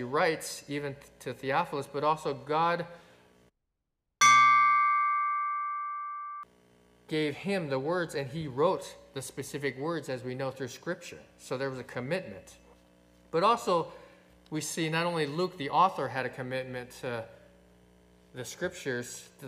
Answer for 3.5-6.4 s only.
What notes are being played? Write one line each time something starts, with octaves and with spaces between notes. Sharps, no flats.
D6 G6 C7 C#7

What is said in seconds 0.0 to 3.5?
writes, even to Theophilus, but also God